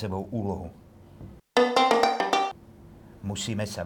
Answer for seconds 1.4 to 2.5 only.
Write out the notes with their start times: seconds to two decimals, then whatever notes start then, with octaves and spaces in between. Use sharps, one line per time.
1.57 B3
1.76 C4
1.91 A#3
2.03 G5
2.20 G3
2.33 G4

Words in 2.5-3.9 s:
Musíme sa